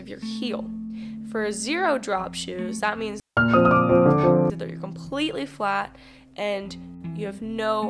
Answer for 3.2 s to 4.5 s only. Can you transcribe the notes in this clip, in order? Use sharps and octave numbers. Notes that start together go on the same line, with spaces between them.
A#2 F6
F3 C4 D#6
D#6
A#2 D6
F3 C4
D3
F3 C4